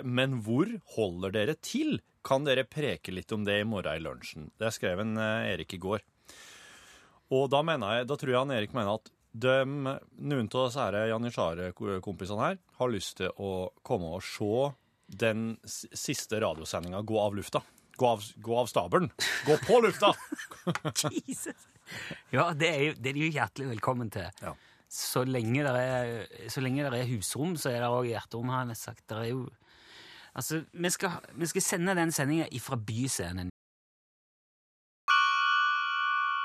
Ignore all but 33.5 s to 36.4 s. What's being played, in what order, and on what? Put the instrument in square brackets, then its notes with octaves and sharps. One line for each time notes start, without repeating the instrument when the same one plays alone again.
[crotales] C#6 D6 F6 F#6 D7 F#7